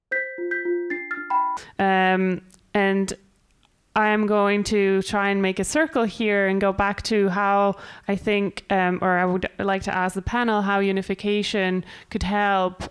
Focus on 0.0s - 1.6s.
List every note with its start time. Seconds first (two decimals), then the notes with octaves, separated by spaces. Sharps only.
0.11 C5 G6 B6
0.38 F4
0.51 G6 B6
0.65 F4
0.90 D4 A6 C7
1.11 F6 A6
1.17 D4
1.30 G5 B5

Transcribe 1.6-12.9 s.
um, and I am going to try and make a circle here and go back to how I think, um, or I would like to ask the panel how unification could help